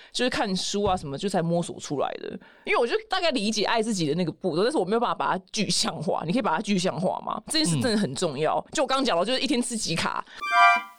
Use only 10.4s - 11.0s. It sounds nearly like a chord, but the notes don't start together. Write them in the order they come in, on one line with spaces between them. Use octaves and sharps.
D6 G6 F5 B5 G5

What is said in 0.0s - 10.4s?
就是看书啊什么，就才摸索出来的。因为我就大概理解爱自己的那个步骤，但是我没有办法把它具象化。你可以把它具象化吗？这件事真的很重要。就我刚刚讲了，就是一天吃几卡，